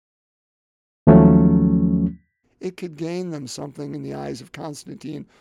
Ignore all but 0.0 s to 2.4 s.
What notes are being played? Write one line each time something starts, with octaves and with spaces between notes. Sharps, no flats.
D#2 F3 F#3 A3 C#4